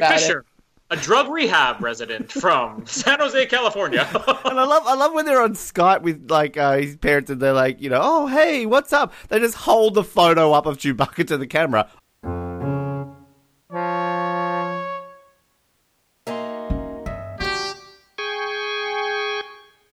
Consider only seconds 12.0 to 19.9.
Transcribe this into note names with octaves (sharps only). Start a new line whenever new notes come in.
F2
C#3
F3 C#5
A#3 D#4 F#4 E5 G#5 C6
C#4
E2 G2 D#5 E5
D3 F3 A#3 F#4 G4
G#4 G5 G#5 C#6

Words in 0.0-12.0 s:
Fisher, a drug rehab resident from San Jose, California. And I love, I love when they're on Skype with like uh, his parents, and they're like, you know, oh hey, what's up? They just hold the photo up of Chewbacca to the camera.